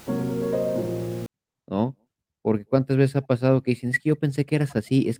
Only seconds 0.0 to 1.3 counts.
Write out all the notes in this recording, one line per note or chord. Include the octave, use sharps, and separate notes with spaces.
C3 F#3 A#3 A#4 C#5
A#4
A#4
A#4 C#5
C5 D#5
A#2 F3 A#3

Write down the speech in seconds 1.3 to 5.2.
¿no? Porque cuántas veces ha pasado que dicen: "Es que yo pensé que eras así, es